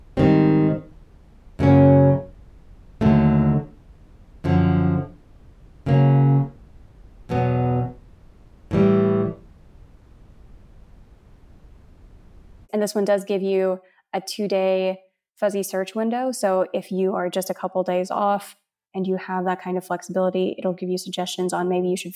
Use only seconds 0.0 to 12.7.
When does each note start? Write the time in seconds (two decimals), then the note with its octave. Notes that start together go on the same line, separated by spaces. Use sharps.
0.17 G#2 D#3 G3 C4
1.59 F#2 C#3 F#3 A#3 C#4
3.01 D#2 D3 F#3 A3
4.44 F#2 D3 F3
5.86 C#3 F#3 A#3 C#4
7.29 E2 B2 F#3 B3
8.71 A2 E3 G3